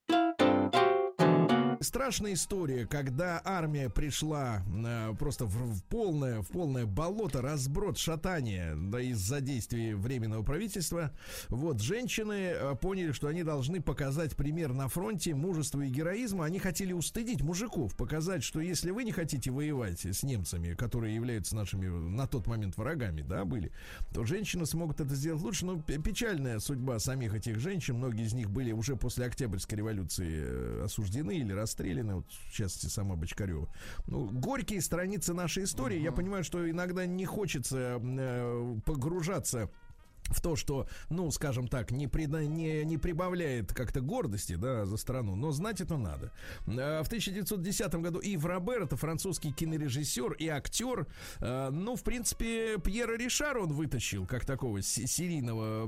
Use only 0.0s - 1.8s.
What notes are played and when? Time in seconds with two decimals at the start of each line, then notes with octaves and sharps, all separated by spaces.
0.09 E4 F5
0.39 G2 C4 D4 F4 A4 D#5
0.73 F#4 G4 A4 C5 E5 F5
1.19 B2 D3 E3 F3 G#3
1.49 C#3 A#3 B3 F#4 F5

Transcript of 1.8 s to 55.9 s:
страшная история, когда армия пришла э, просто в, в полное, в полное болото, разброд, шатание, да, из-за действий Временного правительства. Вот. Женщины э, поняли, что они должны показать пример на фронте мужества и героизма. Они хотели устыдить мужиков, показать, что если вы не хотите воевать с немцами, которые являются нашими на тот момент врагами, да, были, то женщины смогут это сделать лучше. Но пе- печальная судьба самих этих женщин. Многие из них были уже после Октябрьской революции э, осуждены или расстреляны. Вот, в частности, сама Бочкарева. Ну, горькие страницы нашей истории. Я понимаю, что иногда не хочется э, погружаться в то, что, ну, скажем так, не, прида- не, не прибавляет как-то гордости, да, за страну, но знать это надо. Э, В 1910 году Ив Робер, это французский кинорежиссер и актер, э, ну, в принципе, Пьера Ришар он вытащил, как такого се- серийного,